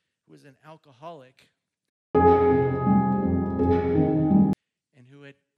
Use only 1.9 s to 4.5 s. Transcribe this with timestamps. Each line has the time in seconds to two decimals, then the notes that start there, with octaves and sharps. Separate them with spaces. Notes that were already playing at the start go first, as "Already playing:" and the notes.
2.15 F2 G#4
2.51 C3
2.86 G3
3.23 F2
3.59 F2 G#4
3.95 D#3
4.31 G3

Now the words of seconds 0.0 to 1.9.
who was an alcoholic,